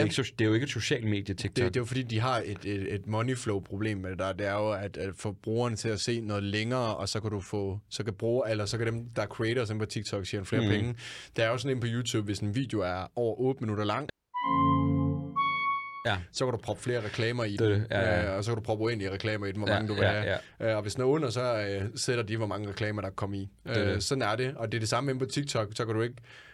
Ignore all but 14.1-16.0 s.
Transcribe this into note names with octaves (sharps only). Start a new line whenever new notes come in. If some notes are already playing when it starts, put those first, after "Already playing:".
B5
F#2 D3 F3 A#3 C#4 C6
C#6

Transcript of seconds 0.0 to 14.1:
er ikke, det er jo ikke et socialt medie, TikTok. Det, det er jo fordi, de har et, et, et money flow problem med det der. Det er jo at, at få brugerne til at se noget længere, og så kan du få, så kan bruge, eller så kan dem, der er creators på TikTok, tjene flere mm. penge. Der er jo sådan en på YouTube, hvis en video er over 8 minutter lang,